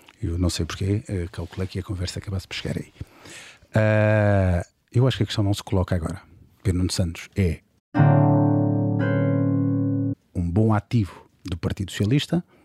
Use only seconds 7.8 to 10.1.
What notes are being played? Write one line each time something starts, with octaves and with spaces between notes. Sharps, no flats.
A2 D3 F#3 A#3 C4 D4
C#4 B4 C5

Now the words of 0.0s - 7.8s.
Eu não sei porquê, uh, calculei que a conversa acabasse por chegar aí. Eu acho que a questão não se coloca agora. Pedro Nuno Santos é